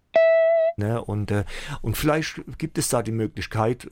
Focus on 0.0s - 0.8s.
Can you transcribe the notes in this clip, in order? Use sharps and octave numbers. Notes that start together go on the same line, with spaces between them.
E5